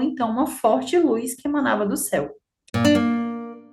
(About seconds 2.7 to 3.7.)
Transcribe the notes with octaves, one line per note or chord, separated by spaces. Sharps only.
A#2
D4
A#3